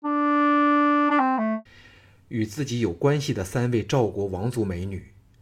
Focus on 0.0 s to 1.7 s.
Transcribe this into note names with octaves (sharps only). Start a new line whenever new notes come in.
D4
D4
C4
A3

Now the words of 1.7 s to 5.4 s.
与自己有关系的三位赵国王族美女，